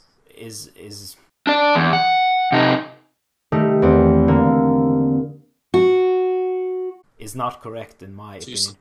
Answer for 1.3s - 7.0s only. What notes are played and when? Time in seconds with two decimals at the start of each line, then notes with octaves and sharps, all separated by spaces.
1.47 D4 D5
1.75 E2
1.93 F#5
2.52 C3 D#4
3.52 D#3 G3 A3 D#4
3.82 E2 B3 C4
4.28 D3 A#3
5.74 F#4